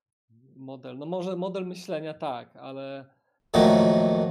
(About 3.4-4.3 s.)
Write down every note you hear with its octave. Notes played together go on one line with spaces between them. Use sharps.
F2 A#2 D#3 F#3 A3